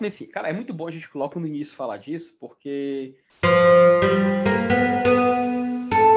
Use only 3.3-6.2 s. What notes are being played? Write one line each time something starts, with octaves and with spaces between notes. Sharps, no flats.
F3
G3
A#3
B3
B3
A4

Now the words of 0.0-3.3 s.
nesse. Cara, é muito bom a gente logo no início falar disso, porque